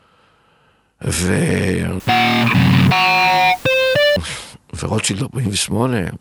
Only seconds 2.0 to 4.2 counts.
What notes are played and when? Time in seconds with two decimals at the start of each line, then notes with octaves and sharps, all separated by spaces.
2.08 A#2 F#5
2.55 F#2 C3
2.92 F#5 A#5
3.66 C5
3.96 D5